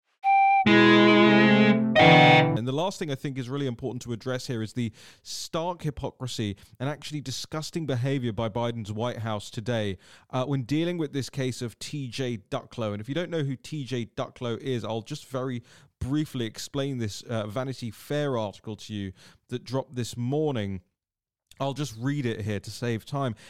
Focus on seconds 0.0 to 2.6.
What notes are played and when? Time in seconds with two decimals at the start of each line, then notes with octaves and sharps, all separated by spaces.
0.24 G5
0.67 B2 G#3 E4
1.23 C3 A3
1.96 B2 D3 E3 D#5 F#5 G5